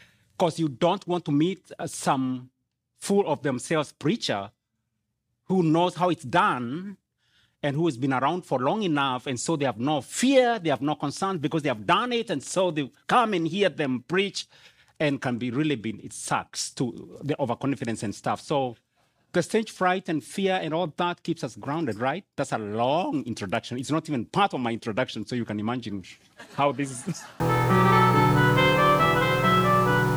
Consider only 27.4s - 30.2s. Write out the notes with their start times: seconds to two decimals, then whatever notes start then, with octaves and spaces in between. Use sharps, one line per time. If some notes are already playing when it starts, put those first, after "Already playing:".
Already playing: E1 E2
27.48 A4
27.69 F#3 G4
27.84 G4
27.92 A4
28.13 D3 A4
28.34 B4
28.56 E1 C5
28.78 D5
28.99 E2 E5
29.15 B4
29.21 C5
29.43 F#3 E5
29.64 D5
29.86 D3 B4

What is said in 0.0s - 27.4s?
Because you don't want to meet uh, some full of themselves preacher who knows how it's done and who has been around for long enough. And so they have no fear, they have no concerns because they have done it. And so they come and hear them preach and can be really been, it sucks to the overconfidence and stuff. So the stage fright and fear and all that keeps us grounded, right? That's a long introduction. It's not even part of my introduction. So you can imagine how this is,